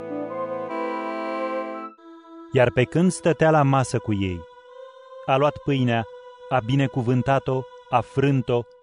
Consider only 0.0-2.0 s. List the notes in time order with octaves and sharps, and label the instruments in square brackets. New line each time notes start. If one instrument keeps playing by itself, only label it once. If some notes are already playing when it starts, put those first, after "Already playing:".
Already playing: [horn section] A2 E3 B3
[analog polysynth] D4 D5
C5 C6
C5 C6
[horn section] A3 C4 E4 G4 [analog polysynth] B4 B5
[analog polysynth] B5
C5 C6
E6